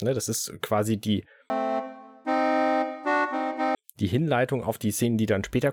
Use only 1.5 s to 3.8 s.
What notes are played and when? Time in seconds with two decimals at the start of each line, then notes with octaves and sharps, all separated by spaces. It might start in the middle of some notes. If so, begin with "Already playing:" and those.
Already playing: A3 C4
2.26 C4 D#4
3.05 D4 F#4
3.31 C4 D#4
3.58 C4 D#4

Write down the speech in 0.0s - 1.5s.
ne, das ist quasi die,